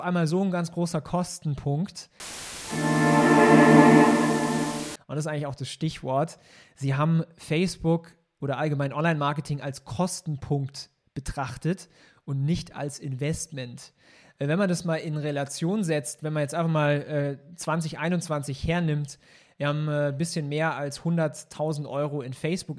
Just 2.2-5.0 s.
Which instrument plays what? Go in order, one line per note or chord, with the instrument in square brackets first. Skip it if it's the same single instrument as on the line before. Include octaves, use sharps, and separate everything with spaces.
[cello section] D#3 A#3 B3 D4 F4 A4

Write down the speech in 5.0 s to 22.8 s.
Und das ist eigentlich auch das Stichwort. Sie haben Facebook oder allgemein Online-Marketing als Kostenpunkt betrachtet und nicht als Investment. Äh, wenn man das mal in Relation setzt, wenn man jetzt einfach mal äh, 2021 hernimmt, wir haben ein äh, bisschen mehr als 100.000 Euro in Facebook